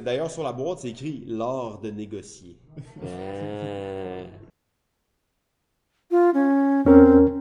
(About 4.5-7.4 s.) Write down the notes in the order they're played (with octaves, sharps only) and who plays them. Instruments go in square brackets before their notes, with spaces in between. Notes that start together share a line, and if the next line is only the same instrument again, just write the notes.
[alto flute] F4
C#4
[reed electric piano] E2 C#4 A#4 [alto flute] C4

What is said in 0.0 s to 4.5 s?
D'ailleurs sur la boîte c'est écrit l'art de négocier. Euh,